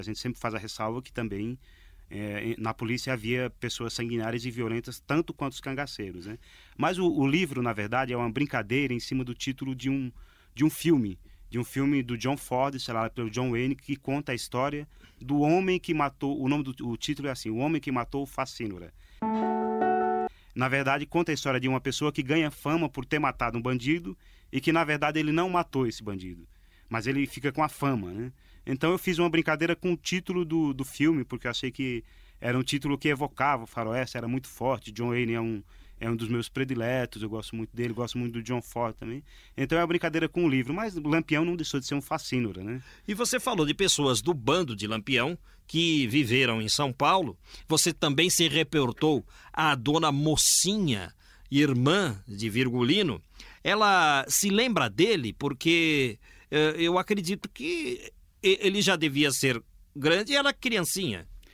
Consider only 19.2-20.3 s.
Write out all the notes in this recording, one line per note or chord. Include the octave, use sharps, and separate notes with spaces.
A3
F#4
A4
F#4
A4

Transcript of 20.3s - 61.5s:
Na verdade, conta a história de uma pessoa que ganha fama por ter matado um bandido e que na verdade ele não matou esse bandido, mas ele fica com a fama, né? Então eu fiz uma brincadeira com o título do, do filme, porque eu achei que era um título que evocava o faroeste, era muito forte. John Wayne é um, é um dos meus prediletos, eu gosto muito dele, gosto muito do John Ford também. Então é uma brincadeira com o livro, mas Lampião não deixou de ser um fascínora, né? E você falou de pessoas do bando de Lampião que viveram em São Paulo. Você também se reportou a dona Mocinha, irmã de Virgulino. Ela se lembra dele porque eh, eu acredito que ele já devia ser grande e ela criancinha.